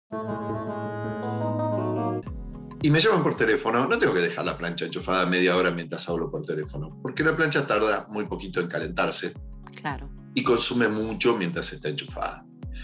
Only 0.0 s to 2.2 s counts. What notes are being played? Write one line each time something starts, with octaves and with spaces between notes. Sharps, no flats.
A2 A3
A2 G#3
G#3
A2 A3
A2 G#3
A2
A2
B3
D#4
D#4
G#3
F#3 A3
F#3 A#3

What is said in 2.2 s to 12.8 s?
y me llaman por teléfono, no tengo que dejar la plancha enchufada media hora mientras hablo por teléfono, porque la plancha tarda muy poquito en calentarse. Claro. Y consume mucho mientras está enchufada.